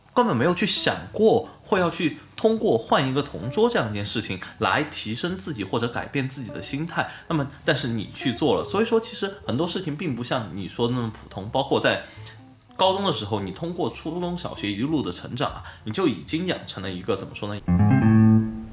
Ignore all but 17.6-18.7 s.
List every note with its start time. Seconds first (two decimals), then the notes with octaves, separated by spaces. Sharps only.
17.68 F2
17.79 G#2
17.91 C3
18.02 A2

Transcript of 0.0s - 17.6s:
根本没有去想过会要去通过换一个同桌这样一件事情来提升自己或者改变自己的心态。那么，但是你去做了，所以说其实很多事情并不像你说的那么普通。包括在高中的时候，你通过初中小学一路的成长啊，你就已经养成了一个怎么说呢？